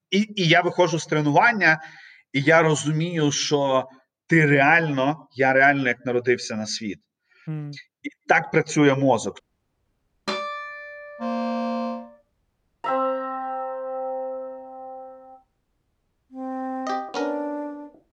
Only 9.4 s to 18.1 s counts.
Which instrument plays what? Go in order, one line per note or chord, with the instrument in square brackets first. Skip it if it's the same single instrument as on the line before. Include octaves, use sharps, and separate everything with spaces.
[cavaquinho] D5 D6
[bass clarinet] A#3 [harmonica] C5
[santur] C4 E5 A#5
[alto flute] C4
[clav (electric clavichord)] G4 D#5
[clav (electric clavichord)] B3 C#4 A#4 [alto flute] D4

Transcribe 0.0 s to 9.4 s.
і, і я виходжу з тренування, і я розумію, що ти реально, я реально як народився на світ. Mm. І так працює мозок.